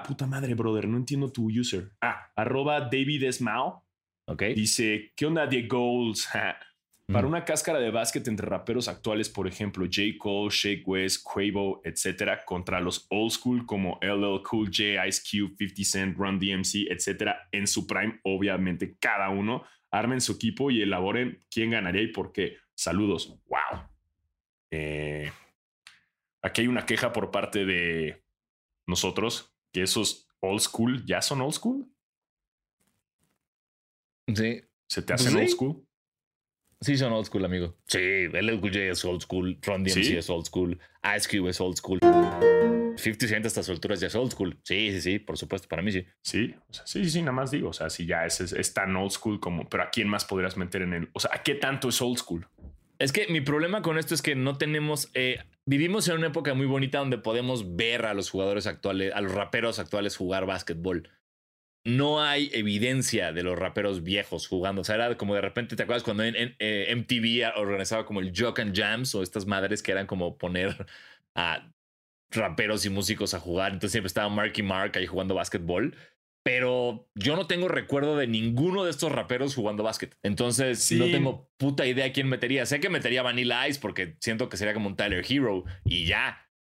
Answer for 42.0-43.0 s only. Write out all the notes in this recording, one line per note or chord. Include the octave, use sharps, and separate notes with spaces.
F2 F4
F4
G4
F2
A#4
A#3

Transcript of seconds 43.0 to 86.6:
50 Cent a estas alturas ya es old school. Sí, sí, sí, por supuesto. Para mí sí. Sí, o sea, sí, sí, sí, nada más digo. O sea, si ya es, es, es tan old school como, pero ¿a quién más podrías meter en el? O sea, ¿a qué tanto es old school? Es que mi problema con esto es que no tenemos. eh, vivimos en una época muy bonita donde podemos ver a los jugadores actuales, a los raperos actuales jugar básquetbol. No hay evidencia de los raperos viejos jugando. O sea, era como de repente, ¿te acuerdas cuando en, en, eh, MTV organizaba como el Jock and Jams o estas madres que eran como poner a raperos y músicos a jugar? Entonces siempre estaba Marky Mark ahí jugando básquetbol. Pero yo no tengo recuerdo de ninguno de estos raperos jugando básquet. Entonces Sí. no tengo puta idea quién metería. Sé que metería Vanilla Ice porque siento que sería como un Tyler Hero y ya.